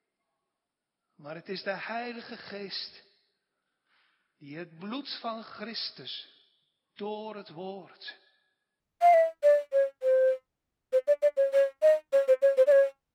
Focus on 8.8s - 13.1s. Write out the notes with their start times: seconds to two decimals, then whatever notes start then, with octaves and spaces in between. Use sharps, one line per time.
9.02 F5
9.14 E5
9.43 D5
9.73 C#5
10.03 C5
10.93 C5
11.08 D5
11.22 D5
11.37 C#5
11.53 C#5
11.82 D#5
12.13 C#5
12.28 C5
12.42 C#5
12.57 C5
12.67 D5
12.72 C#5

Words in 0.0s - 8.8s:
Maar het is de Heilige Geest die het bloed van Christus door het woord